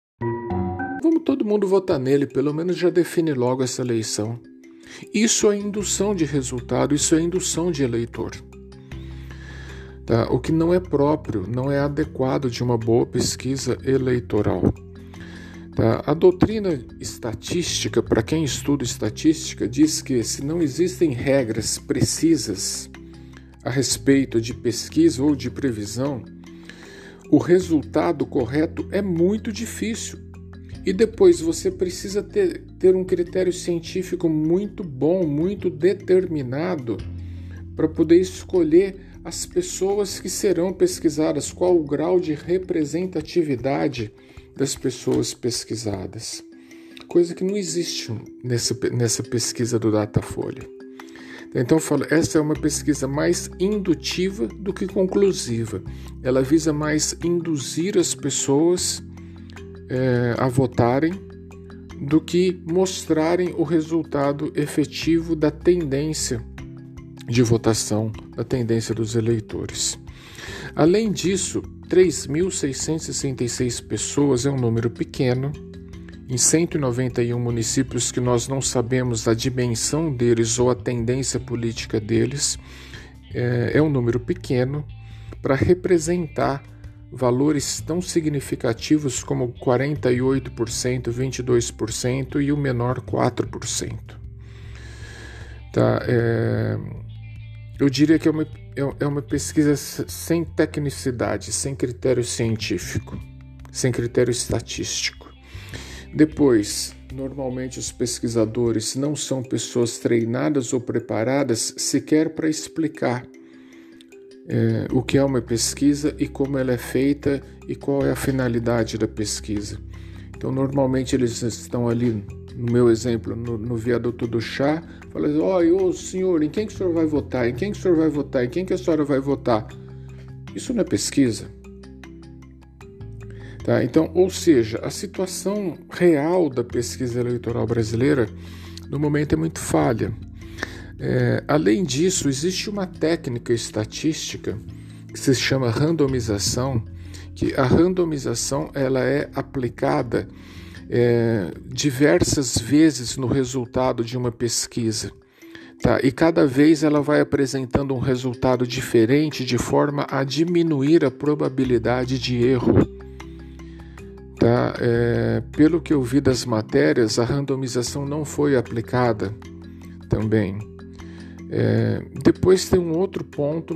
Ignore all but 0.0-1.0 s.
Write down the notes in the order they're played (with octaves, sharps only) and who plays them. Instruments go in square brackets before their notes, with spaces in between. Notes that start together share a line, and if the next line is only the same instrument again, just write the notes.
[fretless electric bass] A#2 [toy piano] F4
[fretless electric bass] F#2 [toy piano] F#5
[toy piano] C#4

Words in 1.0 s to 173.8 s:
vamos todo mundo votar nele, pelo menos já define logo essa eleição. Isso é indução de resultado, isso é indução de eleitor. Tá? O que não é próprio, não é adequado de uma boa pesquisa eleitoral. Tá? A doutrina estatística, para quem estuda estatística, diz que se não existem regras precisas a respeito de pesquisa ou de previsão, o resultado correto é muito difícil. E depois você precisa ter, ter um critério científico muito bom, muito determinado, para poder escolher as pessoas que serão pesquisadas, qual o grau de representatividade das pessoas pesquisadas. Coisa que não existe nessa, nessa pesquisa do Datafolha. Então, eu falo, essa é uma pesquisa mais indutiva do que conclusiva. Ela visa mais induzir as pessoas é, a votarem do que mostrarem o resultado efetivo da tendência de votação, da tendência dos eleitores. Além disso, 3.666 pessoas é um número pequeno em 191 municípios que nós não sabemos a dimensão deles ou a tendência política deles, é, é um número pequeno para representar valores tão significativos como 48%, 22% e o menor 4%. Tá, é, eu diria que é uma, é, é uma pesquisa sem tecnicidade, sem critério científico, sem critério estatístico. Depois, normalmente os pesquisadores não são pessoas treinadas ou preparadas sequer para explicar é, o que é uma pesquisa e como ela é feita e qual é a finalidade da pesquisa. Então, normalmente eles estão ali, no meu exemplo, no, no viaduto do chá, falando: Oi, ô senhor, em quem que o senhor vai votar? Em quem que o senhor vai votar? Em quem que a senhora vai votar? Isso não é pesquisa. Tá? Então, ou seja, a situação real da pesquisa eleitoral brasileira no momento é muito falha. É, além disso, existe uma técnica estatística que se chama randomização, que a randomização ela é aplicada é, diversas vezes no resultado de uma pesquisa. Tá? E cada vez ela vai apresentando um resultado diferente de forma a diminuir a probabilidade de erro. Tá? É, pelo que eu vi das matérias, a randomização não foi aplicada também. É, depois tem um outro ponto